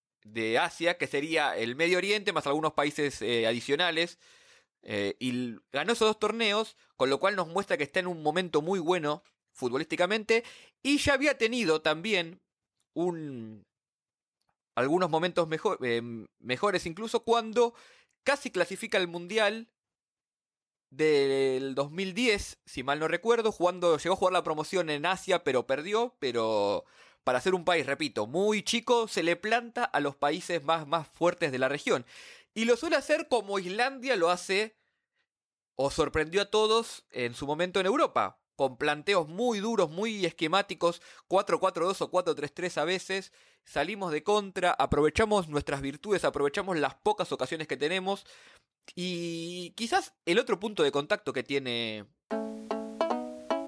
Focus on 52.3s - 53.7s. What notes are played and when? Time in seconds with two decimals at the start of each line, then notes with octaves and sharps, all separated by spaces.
52.31 A3 C#4
52.71 A3 C#4
53.01 E4
53.10 B3 D#4
53.50 C#4 E4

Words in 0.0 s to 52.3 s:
de Asia, que sería el Medio Oriente más algunos países eh, adicionales. Eh, y ganó esos dos torneos, con lo cual nos muestra que está en un momento muy bueno futbolísticamente. Y ya había tenido también un, algunos momentos mejor, eh, mejores incluso cuando casi clasifica al Mundial del 2010, si mal no recuerdo, jugando, llegó a jugar la promoción en Asia, pero perdió, pero para ser un país, repito, muy chico, se le planta a los países más, más fuertes de la región. Y lo suele hacer como Islandia lo hace o sorprendió a todos en su momento en Europa, con planteos muy duros, muy esquemáticos, 4-4-2 o 4-3-3 a veces, salimos de contra, aprovechamos nuestras virtudes, aprovechamos las pocas ocasiones que tenemos y quizás el otro punto de contacto que tiene,